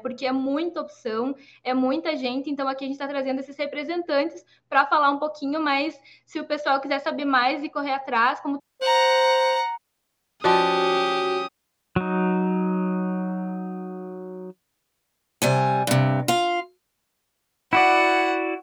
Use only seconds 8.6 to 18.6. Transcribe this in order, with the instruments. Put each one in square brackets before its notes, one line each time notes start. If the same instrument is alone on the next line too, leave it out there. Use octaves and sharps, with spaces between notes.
[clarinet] C5 [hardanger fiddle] F#5 A#5
[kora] F3 D5 D#5 [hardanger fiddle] C#4 G4 [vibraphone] F#4 [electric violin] D#6
[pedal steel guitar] F#3 D#4
[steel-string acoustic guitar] C3 G3 G#5
G2 C3
F4 F5
[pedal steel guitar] E4 F#4 D5 [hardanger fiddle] F#5